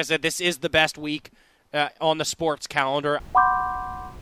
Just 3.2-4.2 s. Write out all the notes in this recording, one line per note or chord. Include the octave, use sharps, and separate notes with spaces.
F#5 B5 C6 D6 G6